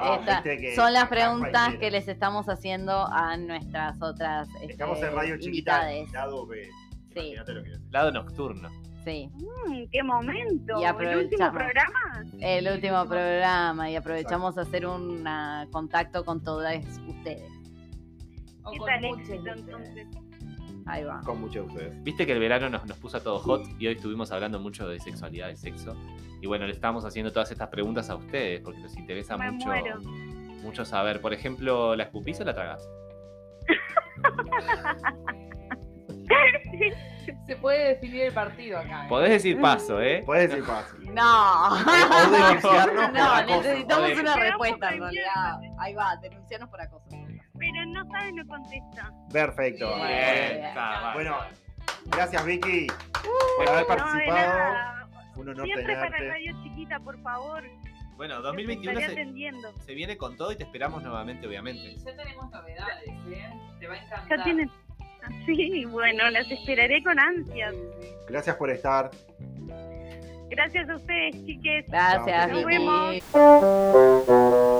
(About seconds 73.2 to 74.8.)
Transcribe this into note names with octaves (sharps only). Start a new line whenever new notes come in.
D4
G3
C3
B2
B2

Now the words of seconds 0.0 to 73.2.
Ah, Esta- son las preguntas que les estamos haciendo a nuestras otras este, Estamos en Radio Chiquita, invitades. lado B. Sí. Imagínate lo que es. Lado nocturno. Sí, Mm, ¿Qué momento? Y ¿El último programa? el último programa y aprovechamos a hacer un ah, contacto con todas ustedes. O ¿Qué con tal muchos éxito de ustedes. entonces? Ahí va. Con muchos de ustedes. Viste que el verano nos, nos puso a todo hot y hoy estuvimos hablando mucho de sexualidad, de sexo. Y bueno, le estamos haciendo todas estas preguntas a ustedes porque nos interesa Me mucho, muero. mucho saber. Por ejemplo, ¿la escupís o la tragás? Se puede definir el partido acá. ¿eh? Podés decir paso, ¿eh? Puedes decir paso. No. No, acoso. necesitamos una respuesta en realidad. Ahí va, denunciarnos por acoso. Pero no sabe, no contesta. Perfecto. Bien. Bien, está. Bueno, gracias Vicky por haber No, participado. Un honor Siempre para. Radio Chiquita, por favor. Bueno, Te 2021 estaré se, se viene con todo y te esperamos nuevamente, Y obviamente. ya tenemos novedades, ¿eh? Te va a encantar. Ya tienen. Ah, Sí, bueno, las esperaré con ansias. Gracias por estar. Gracias a ustedes, chiques. Gracias, Nos vemos.